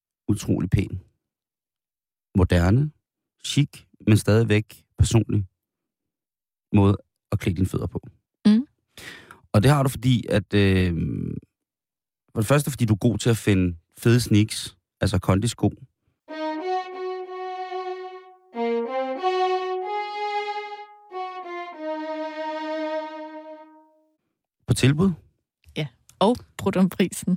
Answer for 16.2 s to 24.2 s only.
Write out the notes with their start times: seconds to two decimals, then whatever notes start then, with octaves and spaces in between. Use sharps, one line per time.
16.31 D#4
16.63 F#4
16.96 F#4
17.28 F#4
18.56 A#3
18.89 C4
19.20 F#4
19.85 G#4
21.13 F#4
21.46 F4
21.77 D#4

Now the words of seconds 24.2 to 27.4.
på tilbud Og brudt om prisen.